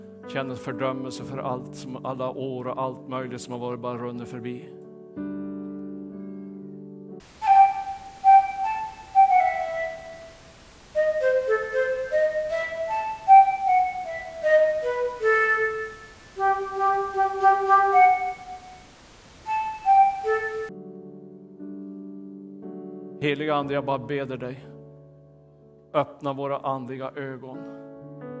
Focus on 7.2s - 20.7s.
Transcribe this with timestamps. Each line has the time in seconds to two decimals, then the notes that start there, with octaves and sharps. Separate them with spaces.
7.42 A5
7.47 G5
8.24 G5
8.64 A5
9.14 G5
9.29 F#5
9.40 E5
10.95 D#5
11.21 C5
11.47 A4
11.73 C5
12.11 D#5
12.50 E5
12.88 A5
13.27 G5
13.66 F#5
14.05 E5
14.43 D#5
14.83 B4
15.21 A4
16.37 G4
16.75 G4
17.14 G4
17.41 G4
17.66 G4
17.92 F#5
19.46 A5
19.85 G5
20.24 A4